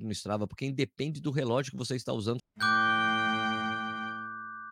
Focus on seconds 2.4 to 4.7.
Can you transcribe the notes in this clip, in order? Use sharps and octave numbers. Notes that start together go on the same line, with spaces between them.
A2 G5 D6 F#6 G6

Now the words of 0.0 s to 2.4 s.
no Strava, porque independe do relógio que você está usando,